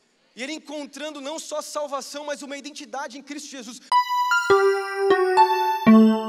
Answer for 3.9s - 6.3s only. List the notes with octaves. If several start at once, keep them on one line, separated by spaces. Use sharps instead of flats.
B5
F6
G4
F#4
A5
A3